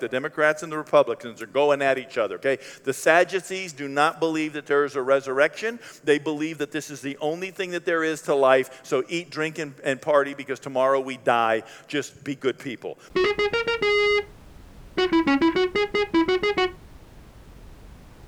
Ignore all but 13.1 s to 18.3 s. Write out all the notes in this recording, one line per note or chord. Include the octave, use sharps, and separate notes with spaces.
F#4
G#4
G#4
A#4
A#4
G#4
F#4
E4
C#4
E4
F#4
G#4
G#4
E4
F#4
G#4
F#4